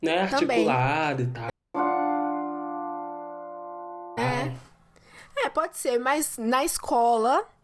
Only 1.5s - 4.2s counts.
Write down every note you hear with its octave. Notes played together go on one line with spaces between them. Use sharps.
F3 D4 F4 F#5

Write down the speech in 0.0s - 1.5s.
Né? Articulada e tal.